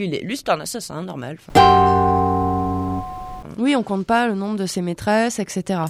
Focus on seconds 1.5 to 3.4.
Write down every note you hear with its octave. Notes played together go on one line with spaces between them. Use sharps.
F#2 G4 F#5 G5 C6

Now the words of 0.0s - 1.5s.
Lui, lui c'est un assassin normal.